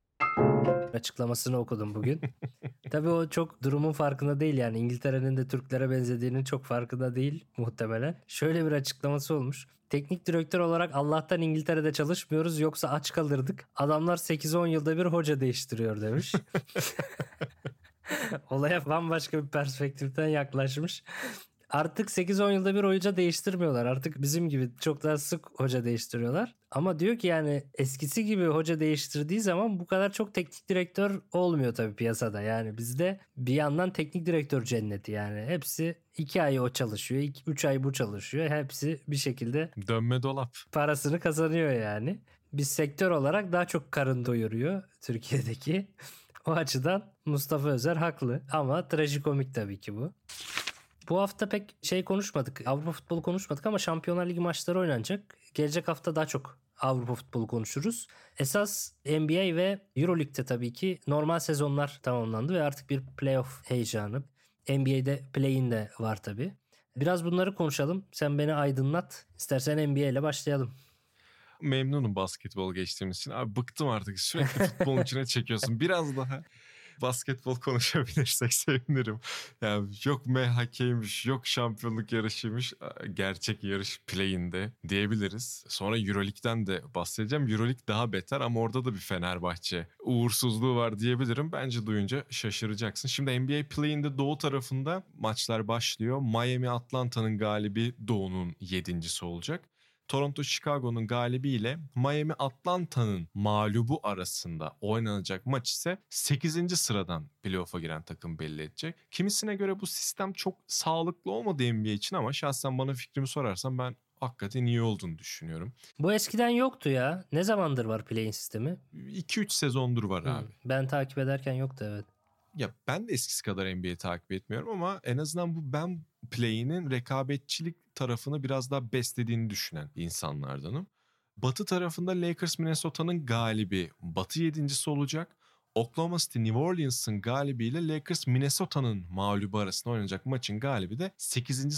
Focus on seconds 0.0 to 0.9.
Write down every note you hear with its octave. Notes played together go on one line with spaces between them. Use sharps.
D#6 E6 C7 E7
B1 A#2 C#3 G#3 A3
F4 C5